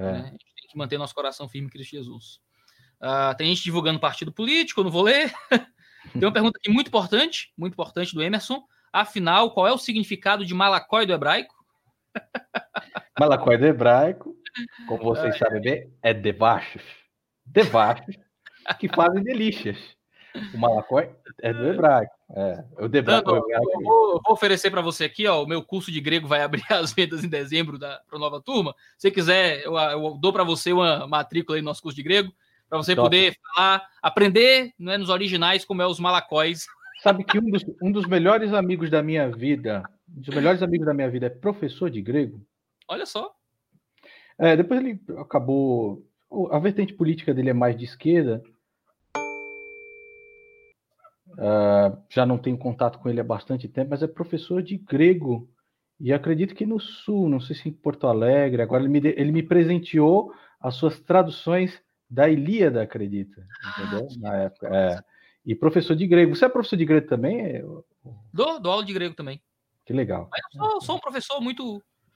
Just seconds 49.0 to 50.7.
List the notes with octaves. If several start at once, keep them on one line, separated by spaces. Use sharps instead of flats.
D4 G#4 A#4 D7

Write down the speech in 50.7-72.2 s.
Uh, já não tenho contato com ele há bastante tempo, mas é professor de grego. E acredito que no sul, não sei se em Porto Alegre. Agora ele me, ele me presenteou as suas traduções da Ilíada, acredita? Entendeu? Ah, Na época. É. E professor de grego. Você é professor de grego também? Dou, dou aula de grego também. Que legal. Mas eu sou, sou um professor muito,